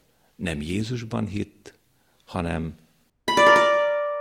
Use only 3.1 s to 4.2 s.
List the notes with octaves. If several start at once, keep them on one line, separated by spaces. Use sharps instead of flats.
B5
D5
A#4
D5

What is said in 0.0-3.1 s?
nem Jézusban hitt, hanem